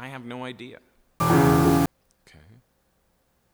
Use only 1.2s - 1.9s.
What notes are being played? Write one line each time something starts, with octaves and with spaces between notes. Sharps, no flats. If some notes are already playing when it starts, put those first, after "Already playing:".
Already playing: E1 D6
E2 C#3
E1
C#3